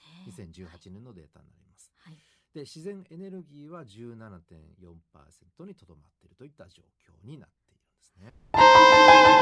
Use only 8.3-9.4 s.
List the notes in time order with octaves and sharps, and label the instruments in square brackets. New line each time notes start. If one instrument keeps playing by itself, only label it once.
[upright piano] A5
[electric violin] C5 [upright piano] A#5
[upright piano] B5
A5
G#5
A5